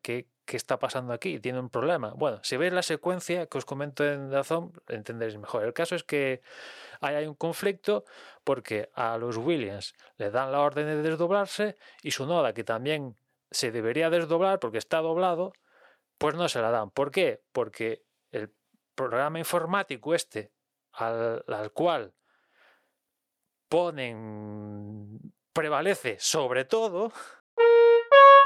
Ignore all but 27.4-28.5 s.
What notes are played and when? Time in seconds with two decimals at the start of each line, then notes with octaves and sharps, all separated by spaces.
27.59 A#4
28.12 C#5